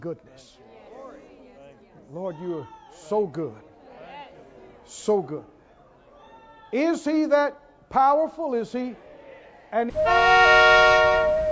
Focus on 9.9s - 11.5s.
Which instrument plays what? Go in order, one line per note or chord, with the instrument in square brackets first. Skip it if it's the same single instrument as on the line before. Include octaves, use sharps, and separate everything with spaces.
[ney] D#5
[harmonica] F#4 A#4 [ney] F5
[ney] F#5
D#5